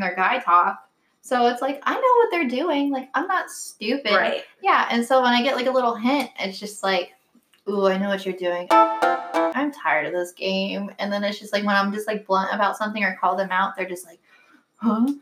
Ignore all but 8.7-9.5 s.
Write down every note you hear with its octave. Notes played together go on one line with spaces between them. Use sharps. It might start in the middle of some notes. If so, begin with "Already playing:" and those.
A3 E4 A4
F3 C4 F4
E3 A3 E4